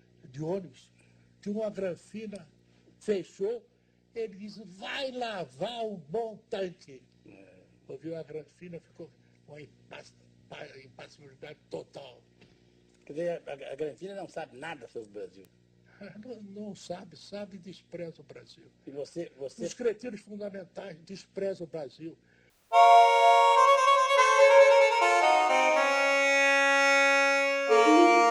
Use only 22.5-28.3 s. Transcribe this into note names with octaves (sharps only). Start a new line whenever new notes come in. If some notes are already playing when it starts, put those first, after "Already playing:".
A#4 C#5 F5
C5
C#5
C5
C#5
C5
C#5
A4 C5
A4 C#5
A#4
A4
A#4
A4
A#4
F4 A4
D#4 F#4
C4 D#4
C4
C#4
A#3 A4
D#4
F4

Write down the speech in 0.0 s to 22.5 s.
de ônibus, que uma granfina fechou, ele disse, vai lavar um bom tanque. Ouviu? A granfina ficou uma pa- impassibilidade total. Quer dizer, a, a granfina não sabe nada sobre o Brasil. Não, não sabe, sabe e despreza o Brasil. E você, você Os cretinos fundamentais desprezam o Brasil.